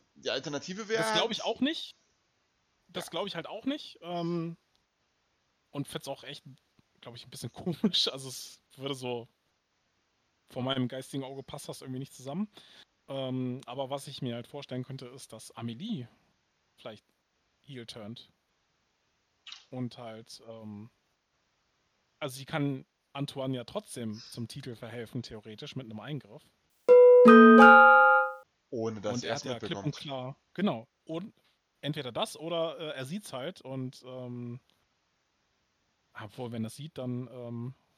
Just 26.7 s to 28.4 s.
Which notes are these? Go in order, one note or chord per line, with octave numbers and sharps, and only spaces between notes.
B4
A#3 A4 D#6 G6
C5 G#5 D#6 F6